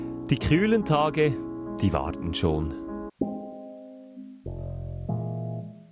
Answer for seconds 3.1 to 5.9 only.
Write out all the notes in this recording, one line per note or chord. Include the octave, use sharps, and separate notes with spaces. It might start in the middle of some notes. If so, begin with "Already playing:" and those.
G#3 C4
F1
A#2 E3 G#3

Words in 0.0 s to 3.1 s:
Die kühlen Tage, die warten schon.